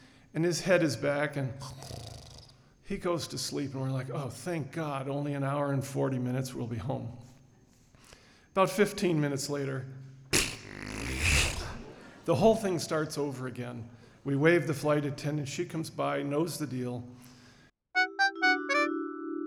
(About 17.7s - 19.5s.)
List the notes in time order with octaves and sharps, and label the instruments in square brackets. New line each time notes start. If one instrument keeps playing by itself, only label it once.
[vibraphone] E4 G4 [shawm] F#5
[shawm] G5
[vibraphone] E4
[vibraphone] D4 F#4 [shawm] F#5
[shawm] C#5
[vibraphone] E4 [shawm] D5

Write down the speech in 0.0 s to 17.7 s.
and his head is back, and he goes to sleep, and we're like, oh, thank God, only an hour and 40 minutes, we'll be home. About 15 minutes later, the whole thing starts over again. We wave the flight attendant, she comes by, knows the deal.